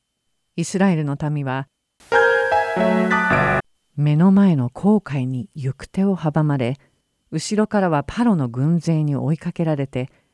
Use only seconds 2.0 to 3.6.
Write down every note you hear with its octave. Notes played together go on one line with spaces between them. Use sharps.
A#4 C5 G#5 A#5 G6 G#6
E5 G#5
F#3 A3 E5
A5 D6 D#6 F#6 A6 B6
G1 B2 E5 D7